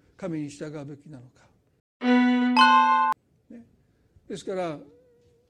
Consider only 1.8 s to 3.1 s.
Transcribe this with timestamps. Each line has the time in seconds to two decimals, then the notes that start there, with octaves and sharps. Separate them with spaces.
2.01 B3 B4
2.57 C5 A5 C6 F#6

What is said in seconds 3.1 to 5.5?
ね、ですから